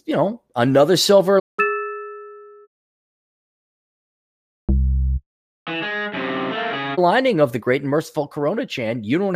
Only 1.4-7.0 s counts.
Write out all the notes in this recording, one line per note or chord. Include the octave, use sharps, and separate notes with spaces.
G#4 E6 A6 E7
C2
E3
G#3
F#2 C3
A3 A#3
C#3 G#4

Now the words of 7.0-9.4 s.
lining of the great and merciful Coronachan. You don't